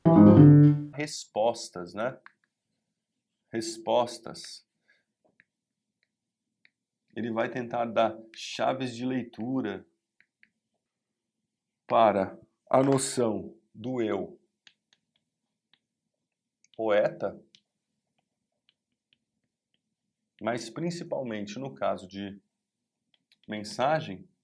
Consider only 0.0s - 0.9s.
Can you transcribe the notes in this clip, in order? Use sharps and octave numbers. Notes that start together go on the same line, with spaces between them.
E3
G#2
F3
D3